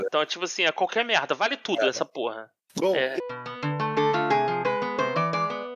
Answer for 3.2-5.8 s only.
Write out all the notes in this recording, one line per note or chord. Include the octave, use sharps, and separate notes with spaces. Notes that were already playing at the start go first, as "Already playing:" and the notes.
Already playing: B4
B2
B3
D3
A3
D3 A4
A3 F4
C3 G#4
F3
G#3 B4
B3
C3 C5
E3 D5
G#3 D5
B3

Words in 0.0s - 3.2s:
Então, tipo assim, é qualquer merda. Vale tudo essa porra. Bom, É.